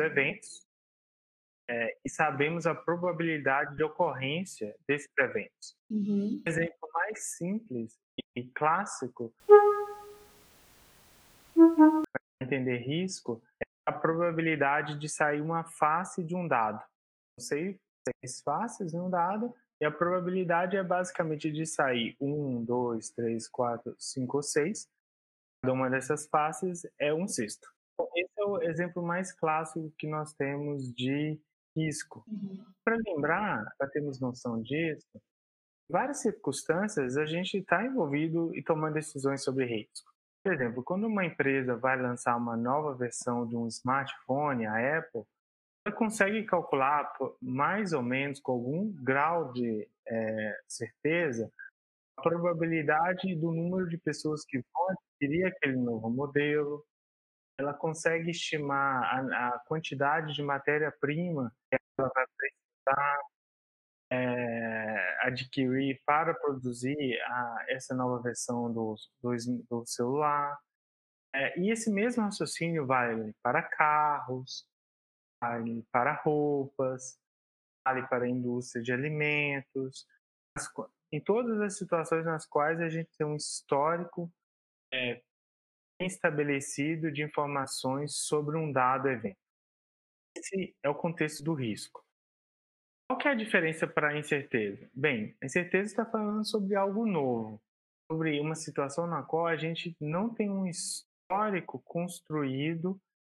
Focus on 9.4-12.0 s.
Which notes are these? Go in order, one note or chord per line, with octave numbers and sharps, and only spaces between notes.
G#4
E4
D#4